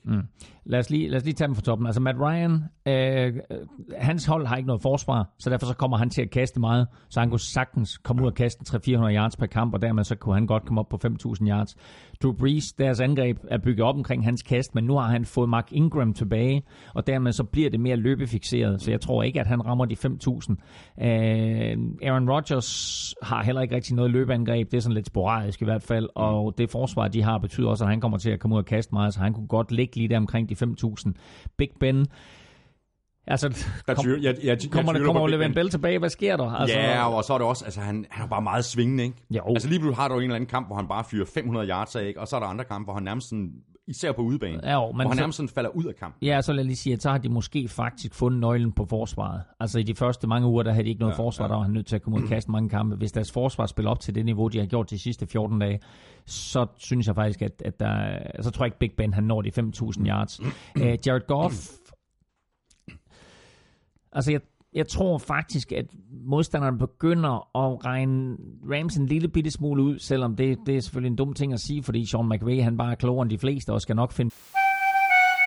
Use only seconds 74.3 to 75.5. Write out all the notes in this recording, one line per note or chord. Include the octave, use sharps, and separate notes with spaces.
G5
G5
G5
F#5